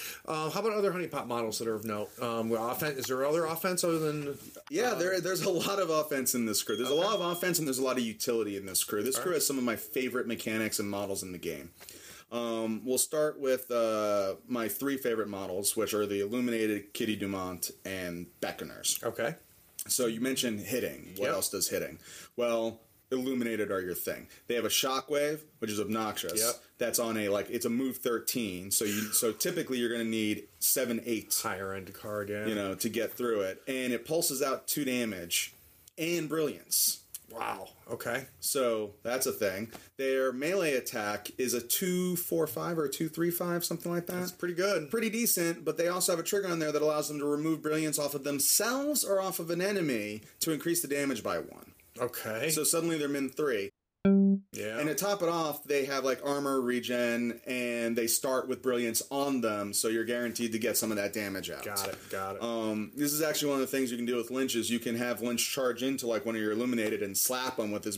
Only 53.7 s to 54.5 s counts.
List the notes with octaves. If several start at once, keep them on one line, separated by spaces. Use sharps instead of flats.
G3